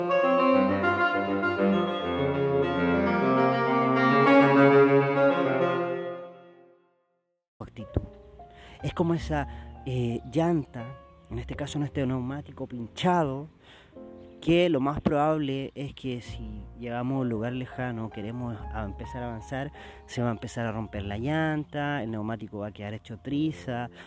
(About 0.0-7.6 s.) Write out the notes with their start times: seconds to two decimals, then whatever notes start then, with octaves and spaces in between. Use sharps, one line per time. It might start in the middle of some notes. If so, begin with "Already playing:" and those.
Already playing: F3
0.09 C#5
0.24 C4
0.38 C4
0.53 G2
0.68 G2
0.83 F4
0.98 F4
1.13 G2
1.27 G2
1.42 F4
1.57 G2
1.73 F3
1.87 F3
2.02 F2
2.17 C#3
2.32 C#3
2.47 F2
2.62 F3
2.77 F2
2.92 G3
3.06 A#3
3.22 C3
3.37 A#3
3.51 A#3
3.66 C3
3.81 C3
3.96 A#3
4.11 C#3
4.26 C#4
4.41 C#3
4.56 C#3
4.71 C#3
4.85 C#3
5.01 C#3
5.15 C#4
5.30 F3
5.45 C3
5.60 F3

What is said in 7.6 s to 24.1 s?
actitud. Es como esa eh, llanta, en este caso en este neumático pinchado, que lo más probable es que si llegamos a un lugar lejano, queremos empezar a avanzar, se va a empezar a romper la llanta, el neumático va a quedar hecho triza